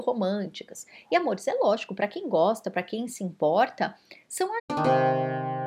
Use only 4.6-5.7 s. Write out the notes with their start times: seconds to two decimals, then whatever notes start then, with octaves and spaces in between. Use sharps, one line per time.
4.70 D4
4.77 D#3
4.84 C3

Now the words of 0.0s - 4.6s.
românticas. E amor, isso é lógico, para quem gosta, para quem se importa, são